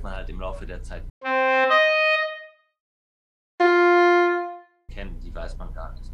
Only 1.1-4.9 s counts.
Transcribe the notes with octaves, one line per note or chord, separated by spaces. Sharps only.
C4
D#5
F4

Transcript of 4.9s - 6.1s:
kennen, die weiß man gar nicht.